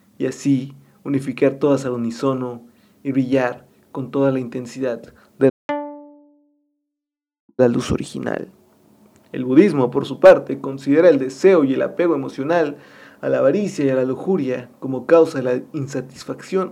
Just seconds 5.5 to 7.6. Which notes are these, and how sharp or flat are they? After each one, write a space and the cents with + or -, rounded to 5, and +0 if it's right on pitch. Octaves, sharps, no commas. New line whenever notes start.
D4 -10